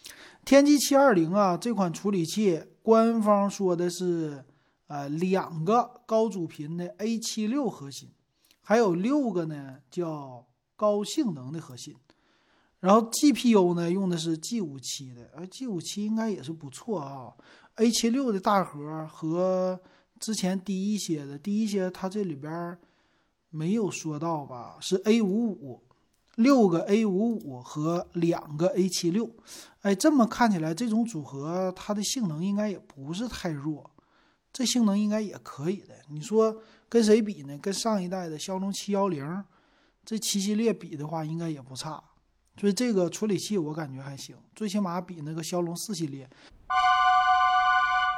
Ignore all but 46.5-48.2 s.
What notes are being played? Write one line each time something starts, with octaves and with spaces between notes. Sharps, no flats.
F#5 C6 D6 F#6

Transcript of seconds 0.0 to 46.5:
天玑720啊，这款处理器官方说的是。呃，两个高主频的 A 七六核心，还有六个呢叫高性能的核心，然后 GPU 呢用的是 G 五七的，而，G 五七应该也是不错啊。A 七六的大核和 之前低一些的，低一些它这里边没有说到吧？是 A 五五，六个 A 五五和两个 A 七六，哎，这么看起来这种组合它的性能应该也不是太弱。这性能应该也可以的。你说跟谁比呢？跟上一代的骁龙七幺零，这七系列比的话，应该也不差。所以这个处理器我感觉还行，最起码比那个骁龙四系列